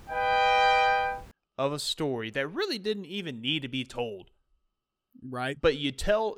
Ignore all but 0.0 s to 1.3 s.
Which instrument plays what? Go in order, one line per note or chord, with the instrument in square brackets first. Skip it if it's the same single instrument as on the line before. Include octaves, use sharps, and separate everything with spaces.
[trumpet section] B4 D#5 G5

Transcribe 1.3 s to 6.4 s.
of a story that really didn't even need to be told. Right. But you tell